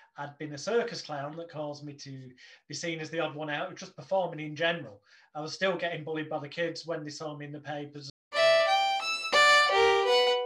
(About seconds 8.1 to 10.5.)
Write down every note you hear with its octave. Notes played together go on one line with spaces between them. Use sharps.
D5 E5
G5
E6
D5 F#5
G4 A#4
B4 F#5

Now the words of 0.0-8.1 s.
I'd been a circus clown that caused me to be seen as the odd one out. It was just performing in general. I was still getting bullied by the kids when they saw me in the papers